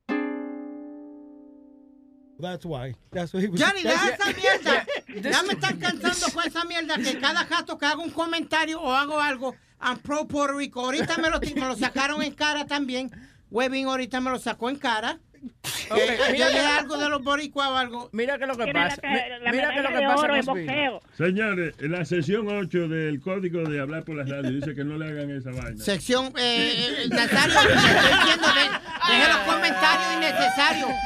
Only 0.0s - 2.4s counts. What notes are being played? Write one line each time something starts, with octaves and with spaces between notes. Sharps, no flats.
C4 D4 G#4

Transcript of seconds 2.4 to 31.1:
That's why. That's what he was. Johnny, that's- deja esa mierda. Ya me están cansando con esa mierda que cada rato que hago un comentario o hago algo, I'm pro Puerto Rico. Ahorita me lo, me lo sacaron en cara también. Webin ahorita me lo sacó en cara. Ok, Eh, mira- algo de los boricuas o algo. Mira que lo que pasa. la- mi- la Mira que lo que pasa oro. Señores, la sesión 8 del código de hablar por las radios dice que no le hagan esa vaina. Sección, eh, eh, estoy diciendo, de- deje los comentarios innecesarios.